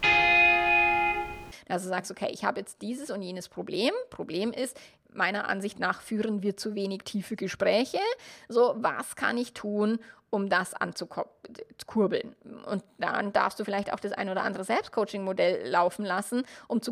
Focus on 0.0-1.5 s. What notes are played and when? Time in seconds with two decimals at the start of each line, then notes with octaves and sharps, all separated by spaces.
0.04 F4 G#4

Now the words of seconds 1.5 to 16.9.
Also du sagst, okay, ich habe jetzt dieses und jenes Problem. Problem ist, meiner Ansicht nach führen wir zu wenig tiefe Gespräche. So, was kann ich tun, um das anzukurbeln? Und dann darfst du vielleicht auch das ein oder andere Selbstcoaching-Modell laufen lassen, um zu